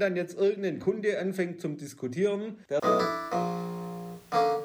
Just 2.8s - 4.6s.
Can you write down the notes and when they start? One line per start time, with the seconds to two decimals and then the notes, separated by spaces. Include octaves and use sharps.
2.83 B1 A2 G#3
3.00 D4 E4
3.32 A#1 A#2
4.32 D3 A#3 C#4